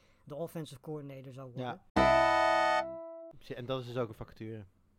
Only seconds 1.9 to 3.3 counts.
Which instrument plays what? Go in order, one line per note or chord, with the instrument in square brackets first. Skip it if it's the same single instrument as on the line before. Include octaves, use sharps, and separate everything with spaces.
[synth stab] C2 [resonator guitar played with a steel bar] E4 [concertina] D#5 F#5 A5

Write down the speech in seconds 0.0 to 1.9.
de offensive coordinator zou worden.